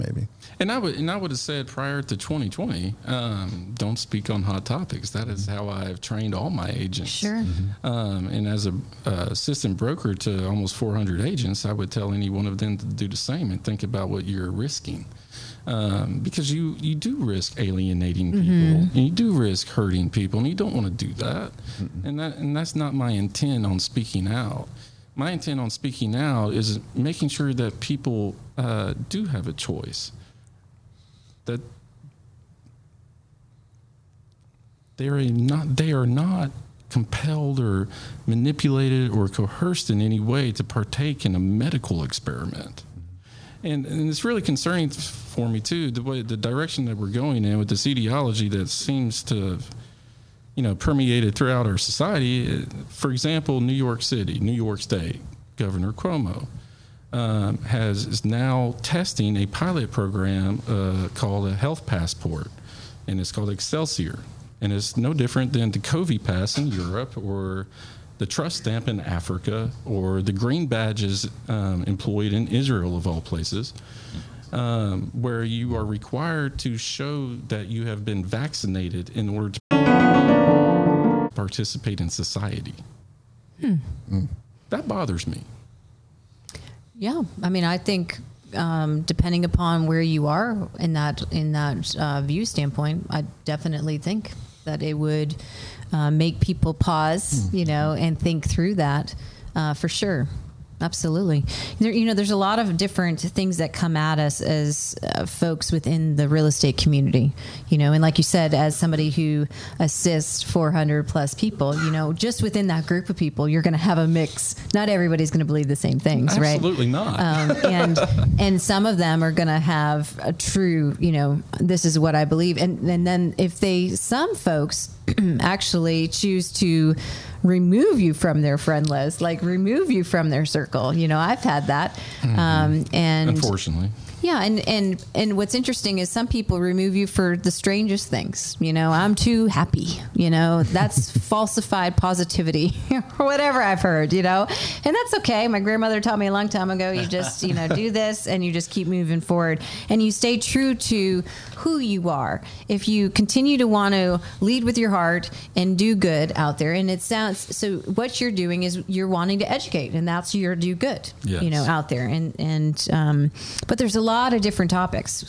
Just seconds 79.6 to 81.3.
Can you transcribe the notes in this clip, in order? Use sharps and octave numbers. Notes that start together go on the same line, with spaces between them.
D3 C#4
F3 B3
B3
D3 C#4
A#3 D4
D3
F3
D3
A#3